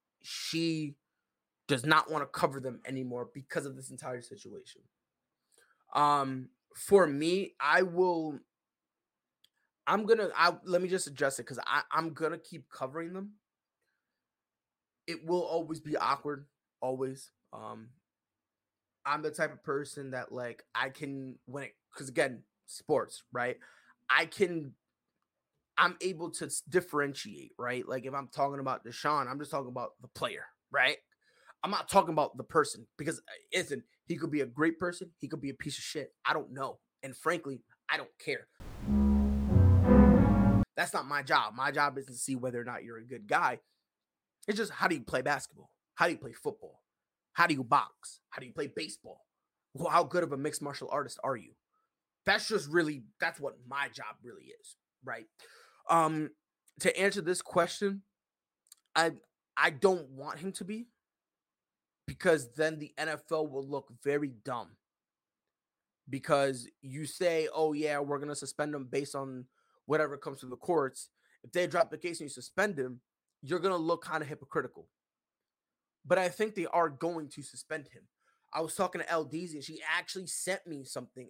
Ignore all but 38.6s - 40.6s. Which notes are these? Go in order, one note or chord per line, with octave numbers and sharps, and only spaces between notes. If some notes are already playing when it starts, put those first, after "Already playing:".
C#2
F#2 B2
C#2 E3 F3 G3 B3
A#1 G#2 G3 A#3 C#4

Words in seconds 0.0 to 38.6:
she does not want to cover them anymore because of this entire situation. Um, for me, I will I'm gonna. I let me just address it because I'm gonna keep covering them. It will always be awkward, always. Um, I'm the type of person that like I can when it because again, sports, right? I can. I'm able to differentiate, right? Like if I'm talking about Deshaun, I'm just talking about the player, right? I'm not talking about the person because isn't uh, he could be a great person, he could be a piece of shit. I don't know, and frankly, I don't care.